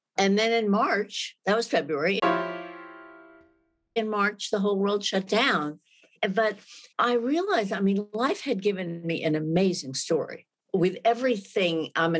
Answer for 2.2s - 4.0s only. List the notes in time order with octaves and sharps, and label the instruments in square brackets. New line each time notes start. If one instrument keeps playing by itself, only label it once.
[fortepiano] F3 E4 F4 G4 C5 C#5